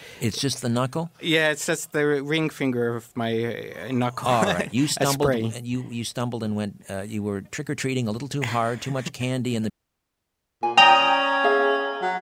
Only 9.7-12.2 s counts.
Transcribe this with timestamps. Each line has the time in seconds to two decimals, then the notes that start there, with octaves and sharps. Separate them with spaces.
10.63 A#2 G#5
10.78 C#4 D5 G5 A#5 D#6 F7
11.44 G#4 E5 F5
12.02 F#3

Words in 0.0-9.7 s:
It's just the knuckle. Yeah, it's just the ring finger of my uh, knuckle. All right, you A stumbled. and You you stumbled and went. Uh, you were trick or treating a little too hard, too much candy in the